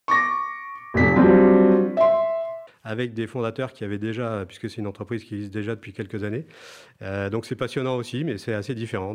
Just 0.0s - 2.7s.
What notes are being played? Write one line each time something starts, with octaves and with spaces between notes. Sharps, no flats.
C#6 D6 A#6
F1 F2 B6
F#3 G3 C4 D4 F4
E5 C6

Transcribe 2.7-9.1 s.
avec des fondateurs qui avaient déjà, puisque c'est une entreprise qui existe déjà depuis quelques années. Euh, donc c'est passionnant aussi, mais c'est assez différent.